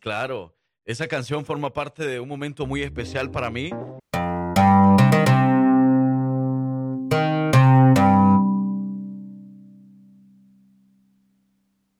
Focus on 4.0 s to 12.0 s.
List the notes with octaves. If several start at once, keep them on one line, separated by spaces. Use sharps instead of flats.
F2
G2
C3
D#3
C3
D#3
C3
G2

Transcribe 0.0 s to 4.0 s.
claro. Esa canción forma parte de un momento muy especial para mí.